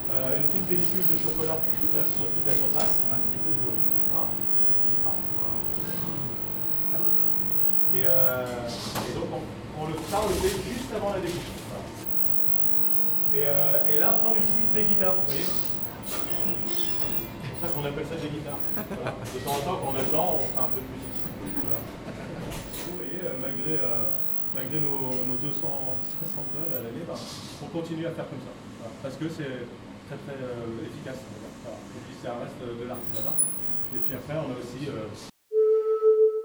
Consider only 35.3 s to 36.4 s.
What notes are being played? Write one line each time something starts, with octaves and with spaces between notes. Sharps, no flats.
A4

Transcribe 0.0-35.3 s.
euh, une petite pellicule de chocolat sur toute la surface. Un petit peu de hein. Et, donc on, le, ça juste avant la découpe. Euh, et là on utilise des guitares, vous voyez C'est pour ça qu'on appelle ça des guitares. De temps en temps quand on a le temps, on fait un peu de musique. Vous voyez, malgré, malgré nos, nos 260 tonnes à l'année, on continue à faire comme ça. Parce que c'est très très euh, efficace. Voilà. Et puis ça reste euh, de l'artisanat. Et puis après, on a aussi euh,